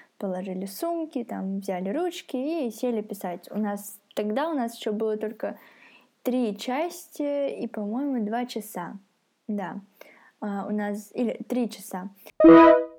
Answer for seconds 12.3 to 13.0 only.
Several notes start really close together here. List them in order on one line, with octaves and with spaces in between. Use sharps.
D#5 E4 B4